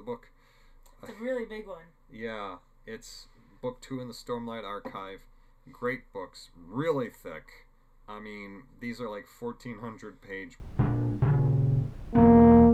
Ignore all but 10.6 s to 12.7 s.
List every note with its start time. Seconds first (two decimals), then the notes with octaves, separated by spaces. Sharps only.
10.79 A#2 G#3 D4
11.22 A#2 C#3
12.15 E2 B2 A#3 B3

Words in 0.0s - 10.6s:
the book. It's a really big one. Yeah, it's book two in the Stormlight Archive. Great books, really thick. I mean, these are like 1400 page